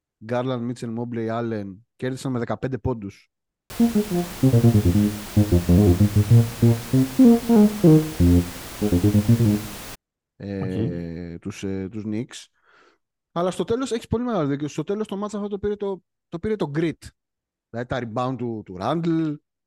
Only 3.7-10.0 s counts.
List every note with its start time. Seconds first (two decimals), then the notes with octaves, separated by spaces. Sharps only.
3.80 A#3
3.95 G#3
4.11 F3
4.43 C3
4.53 A#2
4.64 A#2
4.74 G#2
4.85 F2
4.95 G#2
5.37 G#2
5.52 F2
5.69 F2
5.78 G#2
5.87 F2
6.00 G#2
6.16 G#2
6.30 A#2
6.62 A#2
6.93 C3
7.19 C4
7.25 A#3
7.49 A#3
7.56 G#3
7.84 F3
7.87 D#3
8.20 F2
8.82 G#2
8.92 F2
9.03 G#2
9.14 G#2
9.28 A#2
9.40 A#2
9.45 G#2